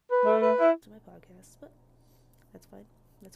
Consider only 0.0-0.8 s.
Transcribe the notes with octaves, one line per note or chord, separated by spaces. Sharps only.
B4
A3
B4
E4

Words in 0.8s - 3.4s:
to my podcast. But that's fine. That's